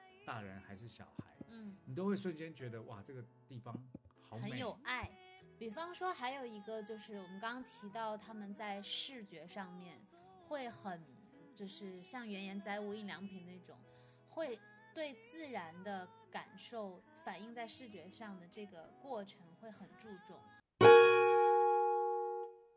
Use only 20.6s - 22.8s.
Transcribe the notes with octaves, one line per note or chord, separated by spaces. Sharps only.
F#4 A#4 G#5